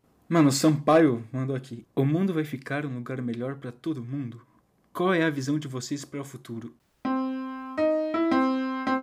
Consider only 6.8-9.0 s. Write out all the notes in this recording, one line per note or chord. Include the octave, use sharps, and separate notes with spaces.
C4
D#4
E4
C4
C4